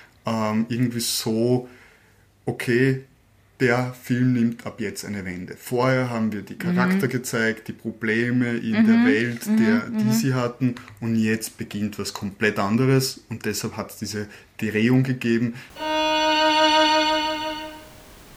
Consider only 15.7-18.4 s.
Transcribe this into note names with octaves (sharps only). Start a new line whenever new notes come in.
D#4 F#6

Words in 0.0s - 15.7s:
ähm, irgendwie so, okay, der Film nimmt ab jetzt eine Wende. Vorher haben wir die Charakter gezeigt, die Probleme in der Welt, der, die sie hatten. Und jetzt beginnt was komplett anderes. Und deshalb hat es diese Drehung gegeben,